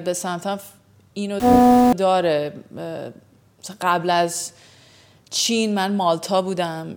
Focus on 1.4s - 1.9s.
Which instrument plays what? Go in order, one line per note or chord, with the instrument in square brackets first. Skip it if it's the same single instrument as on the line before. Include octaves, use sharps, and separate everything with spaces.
[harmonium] F#2 B3